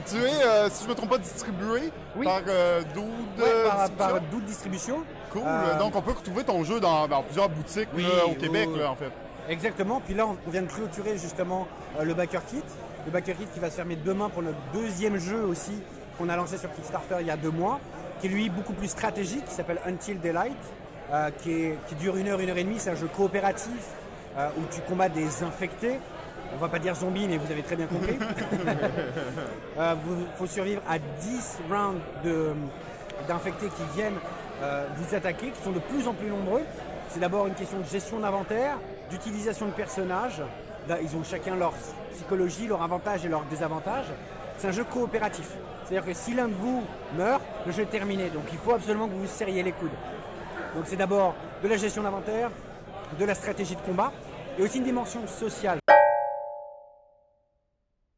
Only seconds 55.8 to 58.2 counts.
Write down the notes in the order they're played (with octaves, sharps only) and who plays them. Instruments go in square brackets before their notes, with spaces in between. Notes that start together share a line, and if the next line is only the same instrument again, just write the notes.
[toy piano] C#5 D5 F5 G#5 A5